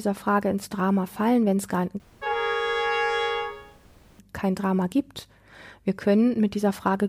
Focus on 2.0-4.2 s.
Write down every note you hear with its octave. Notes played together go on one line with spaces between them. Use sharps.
G#4 A#4 C#5